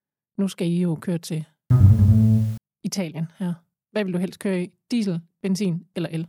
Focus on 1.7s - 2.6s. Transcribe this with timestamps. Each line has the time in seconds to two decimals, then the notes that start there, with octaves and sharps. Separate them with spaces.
1.71 B2
1.80 G2
1.89 A2
1.99 G#2
2.08 A2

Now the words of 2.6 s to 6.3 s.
Italien her. Hvad vil du helst køre i? Diesel, benzin eller